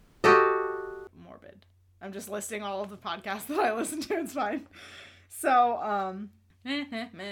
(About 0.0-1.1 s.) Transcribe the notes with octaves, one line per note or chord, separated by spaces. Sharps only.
F#4 G4 A4 D#5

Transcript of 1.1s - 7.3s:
Morbid. I'm just listing all of the podcasts that I listen to. It's fine. So, um,